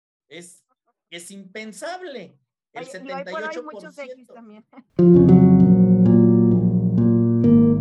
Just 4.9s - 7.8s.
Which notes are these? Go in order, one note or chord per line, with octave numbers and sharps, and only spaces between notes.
F3
F2 C#3
F#3
A#1
A#2
A#1
A#2
G#1 A#3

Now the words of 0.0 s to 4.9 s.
Es, es impensable. El 78%. Hay muchos X también.